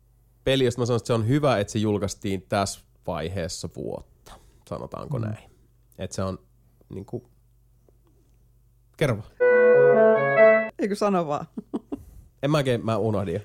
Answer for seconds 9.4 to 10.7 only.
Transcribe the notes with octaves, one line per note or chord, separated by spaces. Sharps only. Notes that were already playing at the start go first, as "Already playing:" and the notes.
Already playing: B2 B4
A3
C#3
A3
C#3 C#5
A3 E5